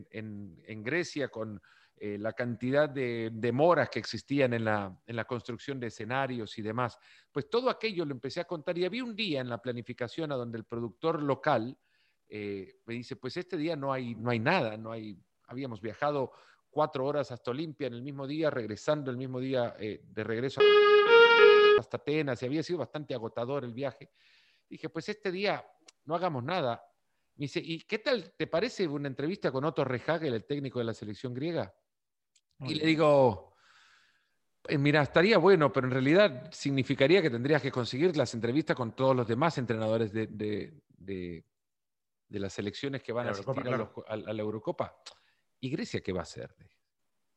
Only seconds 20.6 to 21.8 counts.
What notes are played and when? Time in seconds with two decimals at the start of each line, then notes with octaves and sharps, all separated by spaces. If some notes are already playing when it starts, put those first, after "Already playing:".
Already playing: G#4
21.09 A#4
21.39 G#4